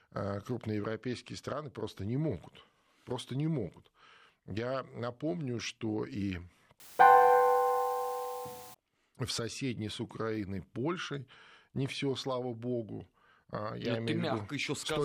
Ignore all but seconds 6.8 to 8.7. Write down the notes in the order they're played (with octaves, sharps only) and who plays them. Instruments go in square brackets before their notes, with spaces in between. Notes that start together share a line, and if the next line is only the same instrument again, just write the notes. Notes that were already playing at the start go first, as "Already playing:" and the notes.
[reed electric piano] B4 F#5 G5 A5 C6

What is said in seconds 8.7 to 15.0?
в соседней с Украиной Польшей не все, слава богу, я Это имею мягко еще сказал.